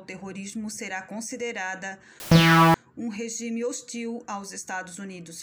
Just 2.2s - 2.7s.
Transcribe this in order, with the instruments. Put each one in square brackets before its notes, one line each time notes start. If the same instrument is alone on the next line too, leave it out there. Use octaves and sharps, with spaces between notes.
[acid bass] E3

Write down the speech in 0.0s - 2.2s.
terrorismo será considerada